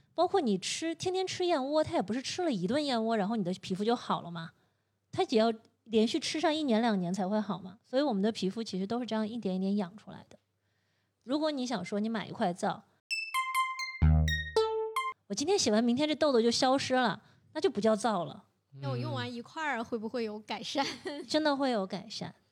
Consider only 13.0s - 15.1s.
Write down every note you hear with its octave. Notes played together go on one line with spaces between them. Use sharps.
E7
C6
C6
C7
D#2
A#6
A4
C6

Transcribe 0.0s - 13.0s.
包括你吃天天吃燕窝，它也不是吃了一顿燕窝，然后你的皮肤就好了嘛，它也要连续吃上一年两年才会好嘛。所以我们的皮肤其实都是这样一点一点养出来的。如果你想说你买一块皂，